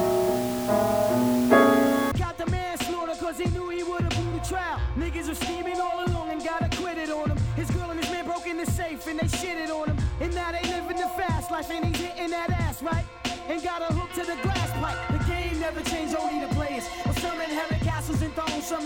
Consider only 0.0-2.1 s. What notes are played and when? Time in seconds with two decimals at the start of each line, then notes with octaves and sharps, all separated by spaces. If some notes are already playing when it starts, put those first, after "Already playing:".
Already playing: B1 A2 F#3
0.27 B1
0.68 A2 G#3
1.09 B2
1.50 A3 C#4 G#4 C#5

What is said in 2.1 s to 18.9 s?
got the manslaughter cause he knew he would've blew the trial. Niggas were scheming all along and got acquitted on him. His girl and his man broke in the safe and they shitted on him. And now they living the fast life and he's hitting that ass, right? And got a hook to the glass pipe. The never changed, only the players. Well, some inherit castles and thrones, some